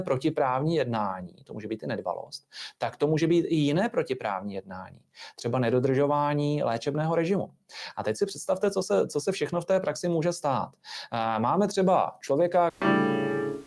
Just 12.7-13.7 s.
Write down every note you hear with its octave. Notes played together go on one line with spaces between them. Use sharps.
D2 A2 C#3 G3 E4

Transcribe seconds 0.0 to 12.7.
protiprávní jednání, to může být i nedbalost, tak to může být i jiné protiprávní jednání. Třeba nedodržování léčebného režimu. A teď si představte, co se, co se všechno v té praxi může stát. Eh, máme třeba člověka,